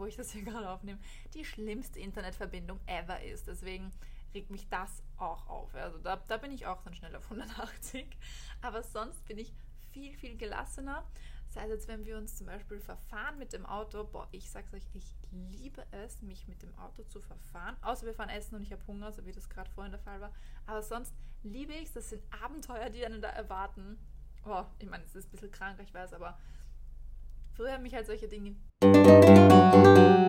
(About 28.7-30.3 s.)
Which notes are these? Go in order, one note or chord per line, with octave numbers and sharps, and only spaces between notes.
G2
D4
G2 D#4
G2 E4
F4
F#3 F#4
G2
G4
F#3